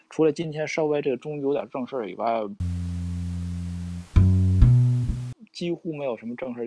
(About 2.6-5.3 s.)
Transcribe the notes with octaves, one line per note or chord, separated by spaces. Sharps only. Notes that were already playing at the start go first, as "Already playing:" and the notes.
Already playing: F2
F#2
B2
B2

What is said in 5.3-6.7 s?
几乎没有什么正事儿。